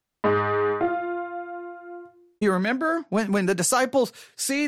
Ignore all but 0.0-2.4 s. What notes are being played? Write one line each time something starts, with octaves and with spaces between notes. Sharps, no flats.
G#2
F4